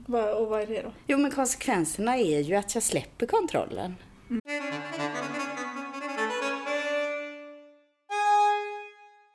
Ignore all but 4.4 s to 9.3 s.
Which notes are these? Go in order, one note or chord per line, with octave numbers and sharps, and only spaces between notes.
D4
C#4
D3 D4
D4
E4
D3 D4
B3
C#4
D4
C#4
B3
C#4
C#4
D4
C#4
A3 A4
B4
C#4 C#5
D4 D5
G#4 G#5